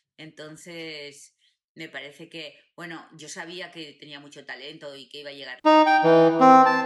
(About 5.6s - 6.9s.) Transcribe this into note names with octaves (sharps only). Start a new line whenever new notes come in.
D#4
G5
E3
C4
A5